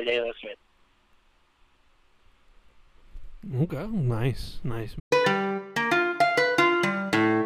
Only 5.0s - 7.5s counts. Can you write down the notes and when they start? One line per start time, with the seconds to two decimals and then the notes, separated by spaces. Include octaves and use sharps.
5.12 B4
5.26 G3
5.76 A#3
5.91 F4
6.20 F5
6.37 B4
6.58 F4
6.83 G3
7.13 A2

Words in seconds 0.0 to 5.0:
Jaden Smith. Ok, nice, nice.